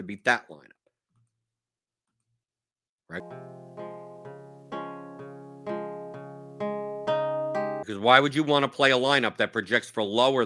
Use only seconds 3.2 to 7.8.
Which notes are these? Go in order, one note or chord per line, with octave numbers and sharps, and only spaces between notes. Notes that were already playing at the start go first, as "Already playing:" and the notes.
Already playing: F3 G#3
C3
F3 G#3
C#3
F3 G#3 C#4
C#3
F3 G#3
C#3
G#3
C#3 D#4
G#3 G4